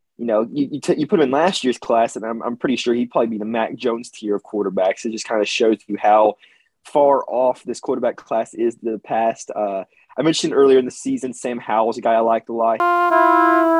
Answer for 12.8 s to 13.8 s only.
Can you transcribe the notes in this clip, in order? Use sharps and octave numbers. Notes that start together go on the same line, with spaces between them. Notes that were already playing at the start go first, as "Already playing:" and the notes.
Already playing: F4
E4 F4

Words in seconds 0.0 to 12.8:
you know, you you, t- you put him in last year's class, and I'm, I'm pretty sure he'd probably be the Mac Jones tier of quarterbacks. It just kind of shows you how far off this quarterback class is the past. Uh, I mentioned earlier in the season, Sam Howell's a guy I liked a lot.